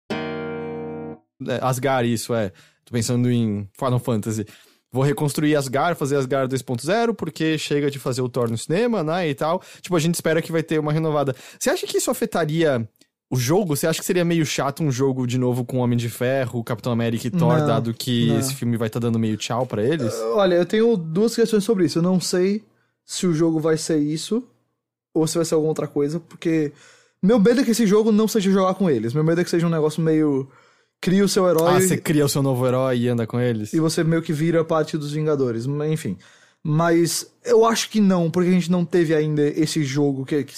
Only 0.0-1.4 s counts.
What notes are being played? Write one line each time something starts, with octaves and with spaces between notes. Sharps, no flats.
F#2 D#3 A#3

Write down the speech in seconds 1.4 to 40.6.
É, Asgard, isso é. Tô pensando em Final Fantasy. Vou reconstruir Asgard, fazer Asgard 2.0, porque chega de fazer o Thor no cinema, né, e tal. Tipo, a gente espera que vai ter uma renovada. Você acha que isso afetaria o jogo, você acha que seria meio chato um jogo de novo com Homem de Ferro, Capitão América e Thor, Não, dado que não. esse filme vai estar dando meio tchau pra eles? Olha, eu tenho duas questões sobre isso. Eu não sei se o jogo vai ser isso ou se vai ser alguma outra coisa, porque meu medo é que esse jogo não seja jogar com eles. Meu medo é que seja um negócio meio cria o seu herói ah, você cria o seu novo herói e anda com eles? e você meio que vira parte dos Vingadores, enfim. Mas eu acho que não, porque a gente não teve ainda esse jogo que, que